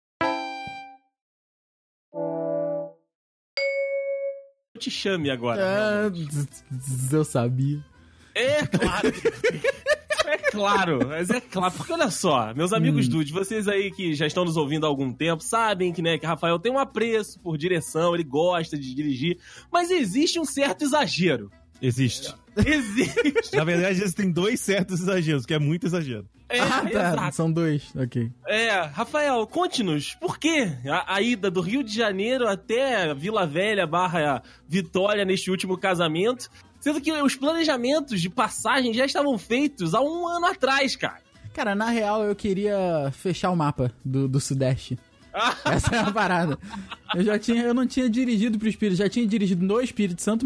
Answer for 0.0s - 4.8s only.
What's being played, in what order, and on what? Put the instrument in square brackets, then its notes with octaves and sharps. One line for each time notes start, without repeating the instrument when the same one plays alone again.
[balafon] C#4 C5 A5 [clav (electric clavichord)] E4 [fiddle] G5
[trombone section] E3 D4
[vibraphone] C#5